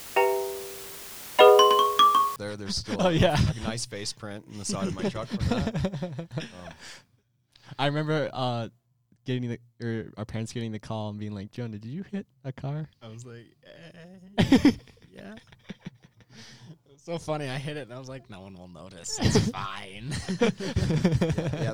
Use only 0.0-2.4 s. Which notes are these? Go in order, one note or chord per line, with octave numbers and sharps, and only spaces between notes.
G4 B4 E5 G5 A#5
G#4 B4 D#5 F#5 B5
C6
C6
C#6
D6
C#6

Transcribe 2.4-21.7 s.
there. There's still Oh, a, yeah. like a nice face print in the side of my truck from that. Um, I remember uh, getting the or our parents getting the call and being like, "Jonah, did you hit a car?" I was like, eh, yeah. It was so funny. I hit it and I was like, no one will notice. It's fine. yeah,